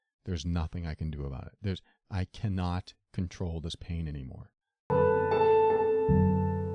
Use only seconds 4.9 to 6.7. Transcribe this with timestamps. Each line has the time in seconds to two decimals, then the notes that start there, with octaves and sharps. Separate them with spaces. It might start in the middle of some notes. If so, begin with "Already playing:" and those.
Already playing: F#2 D3 F#3 A4 B4 A5 B5
5.31 A4 A5
5.70 A4 A5
6.08 F#2 D3 F#3 B3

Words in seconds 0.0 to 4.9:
there's nothing I can do about it. There's, I cannot control this pain anymore.